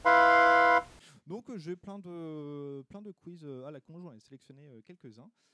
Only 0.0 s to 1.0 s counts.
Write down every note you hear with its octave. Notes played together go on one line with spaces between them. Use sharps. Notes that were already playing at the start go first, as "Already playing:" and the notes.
E4 B4 F5 B5 C6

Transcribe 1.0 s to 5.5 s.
Donc, euh, j'ai plein de, plein de quiz euh, à la con. J'en ai sélectionné euh, quelques-uns